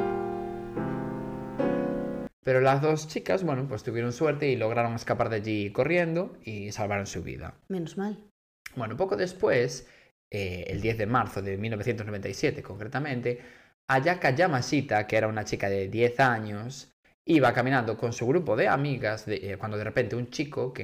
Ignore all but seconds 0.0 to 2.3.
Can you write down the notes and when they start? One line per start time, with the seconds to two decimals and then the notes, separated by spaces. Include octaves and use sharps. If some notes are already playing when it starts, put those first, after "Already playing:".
Already playing: A#2 G3 F4 G4
0.76 C3 E3 G#3
1.58 D3 F3 G#3 B3 C#4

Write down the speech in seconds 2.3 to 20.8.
Pero las dos chicas, bueno, pues tuvieron suerte y lograron escapar de allí corriendo y salvaron su vida. Menos mal. Bueno, poco después, eh, el 10 de marzo de 1997 concretamente, Ayaka Yamashita, que era una chica de 10 años, iba caminando con su grupo de amigas de- eh, cuando de repente un chico, que